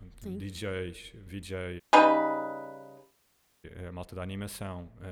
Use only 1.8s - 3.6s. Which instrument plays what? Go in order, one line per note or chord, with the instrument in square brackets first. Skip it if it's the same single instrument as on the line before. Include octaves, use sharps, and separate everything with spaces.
[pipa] C#3 G3 D#4 B4